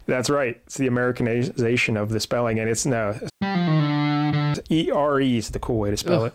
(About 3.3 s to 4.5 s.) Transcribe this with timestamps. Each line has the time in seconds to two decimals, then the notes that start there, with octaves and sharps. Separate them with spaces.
3.42 G3
3.55 F3
3.67 D#3
3.79 D3
4.33 D3